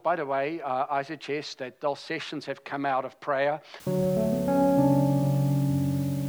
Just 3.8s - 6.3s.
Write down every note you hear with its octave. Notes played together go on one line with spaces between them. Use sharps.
D3 F#3
A3
B3
C#4
C#3 D4
C#3
F#2